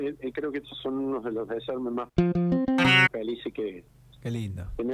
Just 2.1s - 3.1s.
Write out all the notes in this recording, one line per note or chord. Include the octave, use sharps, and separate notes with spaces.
F3
F3
C4
C4
F3
C3 F#3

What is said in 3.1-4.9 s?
felices que, Qué lindo. Que me